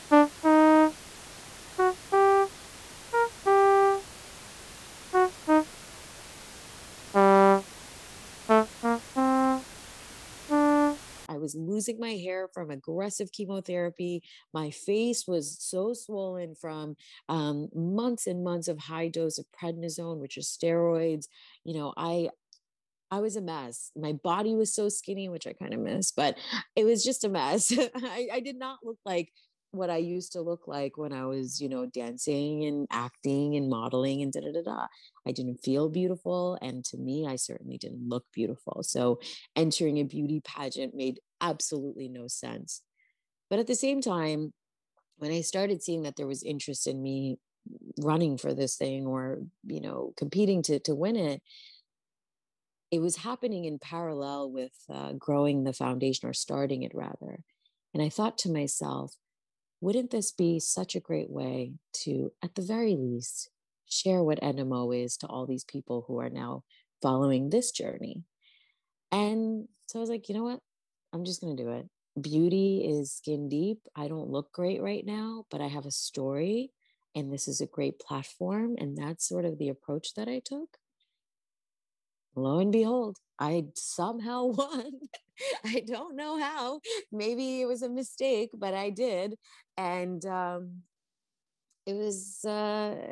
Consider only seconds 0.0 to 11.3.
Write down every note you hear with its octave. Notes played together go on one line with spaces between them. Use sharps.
D4
D#4
F#4
G4
A#4
G4
F#4
D#4
G3
A3
A#3
C4
D4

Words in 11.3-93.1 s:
I was losing my hair from aggressive chemotherapy. My face was so swollen from um, months and months of high dose of prednisone which is steroids. You know i I was a mess. My body was so skinny, which I kind of miss, but it was just a mess. I, I, did not look like what I used to look like when I was, you know, dancing and acting and modeling and da da da da. I didn't feel beautiful. And to me, I certainly didn't look beautiful. So entering a beauty pageant made absolutely no sense. But at the same time, when I started seeing that there was interest in me running for this thing or, you know, competing to, to win it, it was happening in parallel with uh, growing the foundation or starting it rather. And I thought to myself, wouldn't this be such a great way to, at the very least, share what NMO is to all these people who are now following this journey? And so I was like, you know what? I'm just going to do it. Beauty is skin deep. I don't look great right now, but I have a story and this is a great platform. And that's sort of the approach that I took lo and behold, I somehow won. I don't know how. Maybe it was a mistake, but I did. And um, it was uh,